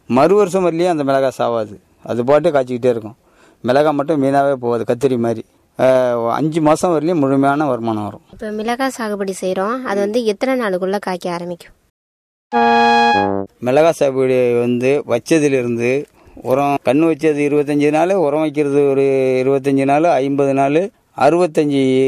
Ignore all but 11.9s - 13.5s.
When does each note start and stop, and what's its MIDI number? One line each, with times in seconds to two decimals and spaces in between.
12.54 13.09 58
12.54 13.29 80
13.14 13.41 43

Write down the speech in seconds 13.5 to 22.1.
மிளகாய் சாகுபடி வந்து வச்சதிலிருந்து உரம் கண்ணு வச்சது இருபத்தஞ்சி நாள் உரம் வைக்கிறது ஒரு இருபத்தஞ்சி நாள் ஐம்பது நாள் அறுபத்தஞ்சி